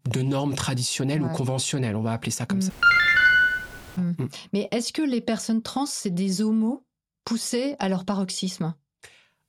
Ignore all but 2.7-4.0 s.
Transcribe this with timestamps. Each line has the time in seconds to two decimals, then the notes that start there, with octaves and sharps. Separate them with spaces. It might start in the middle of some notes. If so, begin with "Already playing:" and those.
2.83 F6
2.91 C7
3.00 A6
3.08 C7
3.17 F#6